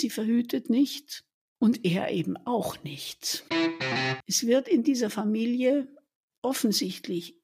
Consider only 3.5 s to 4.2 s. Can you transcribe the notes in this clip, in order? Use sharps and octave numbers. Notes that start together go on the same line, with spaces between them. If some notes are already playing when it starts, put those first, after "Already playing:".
E3
C3
A#2
C3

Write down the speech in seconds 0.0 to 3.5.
sie verhütet nicht und er eben auch nicht.